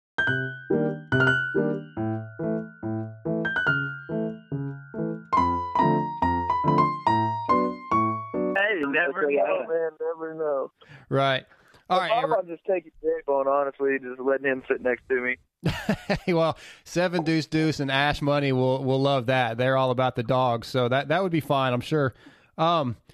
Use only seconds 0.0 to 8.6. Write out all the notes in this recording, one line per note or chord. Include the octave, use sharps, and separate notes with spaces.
G6
C3 F#6
D#3 G3 A#3 D4
C3 F#6
F6
F#6
D#3 G3 A#3 D4
A2
E3 A3
A2
E3 A3
G6
F#6
C#3 F6
E3 A3
C#3
E3 A3
C6
F2 B5
B5
D3 F3 A3 C4 A#5
F2 A#5
B5
D3 F3 A3 C4 B5
C6
A2 A#5
F#3 B3 D4 C6
A2 C#6
F#3 B3 D4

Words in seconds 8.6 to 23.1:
you never know, man. Never know. Right. All right. I'm just taking J-Bone, honestly, just letting him sit next to me. well, Seven Deuce Deuce and Ash Money will will love that. They're all about the dogs, so that that would be fine, I'm sure. Um,